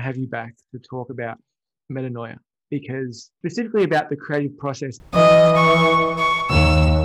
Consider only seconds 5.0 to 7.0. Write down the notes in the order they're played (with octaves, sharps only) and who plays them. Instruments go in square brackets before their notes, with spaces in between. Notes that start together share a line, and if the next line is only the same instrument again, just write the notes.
[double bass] E3 [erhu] D#5
[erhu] C#6
C#6
[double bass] D#2 [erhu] E6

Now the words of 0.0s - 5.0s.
have you back to talk about metanoia because specifically about the creative process